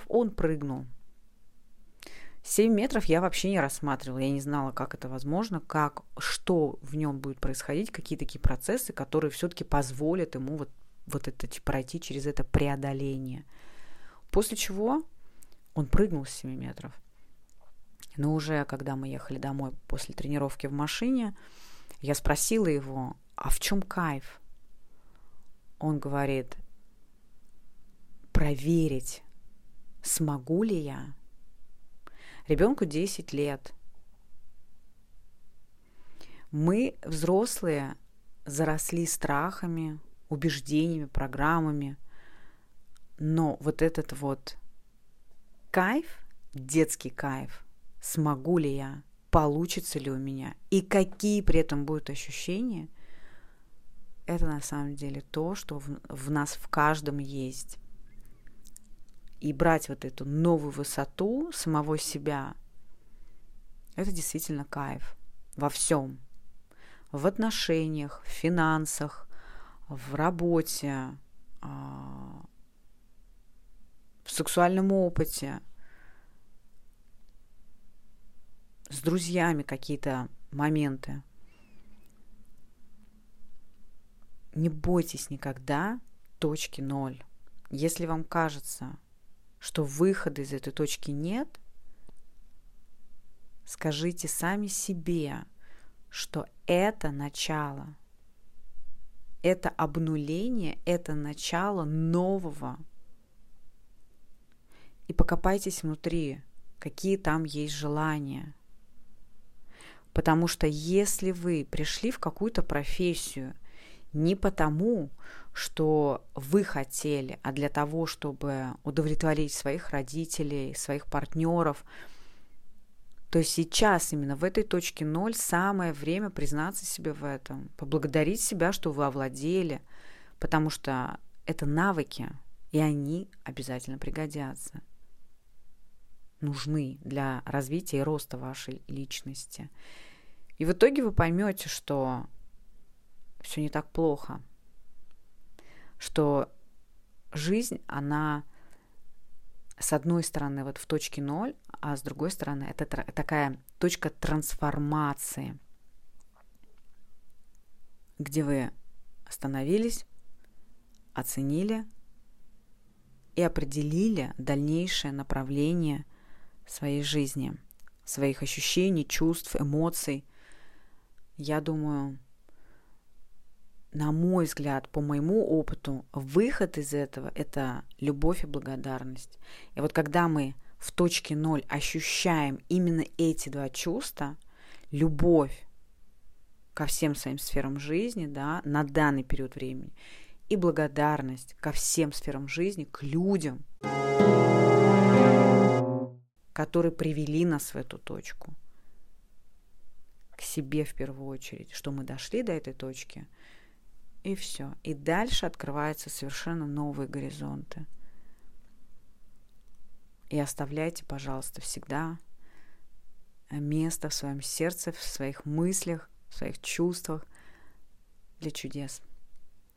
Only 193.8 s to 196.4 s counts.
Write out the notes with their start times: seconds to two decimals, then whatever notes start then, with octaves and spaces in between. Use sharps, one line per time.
193.83 D2 C#3 G#4
194.19 B2 E3 G3 G#3 E4
195.13 C3 B3